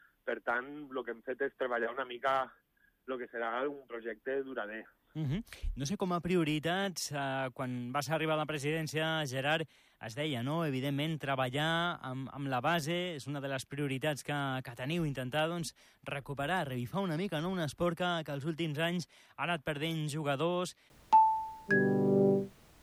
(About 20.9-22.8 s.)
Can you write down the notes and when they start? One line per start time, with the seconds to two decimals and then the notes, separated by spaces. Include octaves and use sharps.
21.13 A5
21.71 B2 D3 G3 G#6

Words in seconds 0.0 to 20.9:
Per tant, el que hem fet és treballar una mica el que serà un projecte durader. Mhm. -huh. No sé com a prioritats, eh, quan vas arribar a la presidència, Gerard, es deia, no?, evidentment, treballar amb, amb la base és una de les prioritats que, que teniu, intentar, doncs, recuperar, revifar una mica, no?, un esport que, que els últims anys ha anat perdent jugadors.